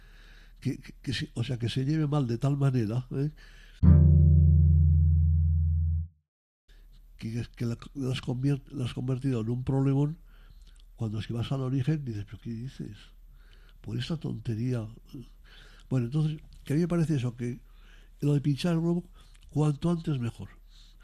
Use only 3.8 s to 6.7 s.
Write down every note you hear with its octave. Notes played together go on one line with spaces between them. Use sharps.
E2 D3 F3 G3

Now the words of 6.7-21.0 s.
que, que la, la has convier- la has convertido en un problemón cuando si vas al origen dices, pero ¿qué dices? Por esta tontería. Bueno, entonces, que a mí me parece eso, que lo de pinchar el globo, cuanto antes mejor.